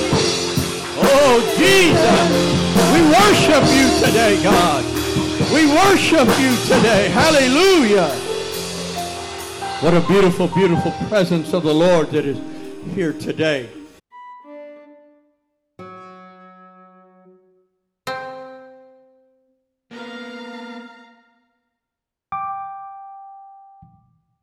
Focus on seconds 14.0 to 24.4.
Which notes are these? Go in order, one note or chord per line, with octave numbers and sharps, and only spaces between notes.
B5
D4
F#3
C4
A#3 B3 F5 A#5
G5 D6